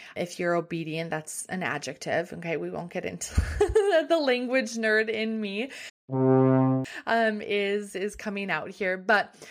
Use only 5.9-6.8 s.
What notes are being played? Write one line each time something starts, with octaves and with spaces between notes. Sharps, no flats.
C3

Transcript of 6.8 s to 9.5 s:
um, is, is coming out here, but